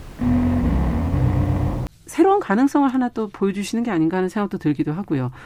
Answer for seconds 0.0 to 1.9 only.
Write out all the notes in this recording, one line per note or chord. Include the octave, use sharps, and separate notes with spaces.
F1 F#2 B3
C2 E3 A#3 C#4
D1 E2
F#1 B1 C3 D4